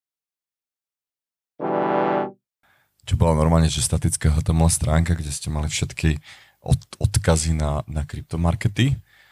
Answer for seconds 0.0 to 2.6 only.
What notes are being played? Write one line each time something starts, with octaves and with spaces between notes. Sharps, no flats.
B2 D3 E3 G3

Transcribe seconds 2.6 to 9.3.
čo bola normálne, že statická HTML stránka, kde ste mali všetky od, odkazy na, na kryptomarkety